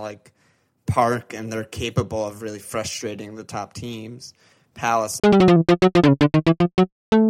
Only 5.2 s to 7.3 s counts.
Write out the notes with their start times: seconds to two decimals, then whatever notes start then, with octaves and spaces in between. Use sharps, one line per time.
5.24 G#3
5.32 G3
5.40 F#3
5.48 F3
5.56 E3
5.69 F3
5.82 F#3
5.95 F3
6.04 D3
6.08 C#3
6.21 D3
6.34 D#3
6.47 E3
6.60 F3
6.78 F#3
7.12 A3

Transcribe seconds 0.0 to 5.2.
like park, and they're capable of really frustrating the top teams. Palace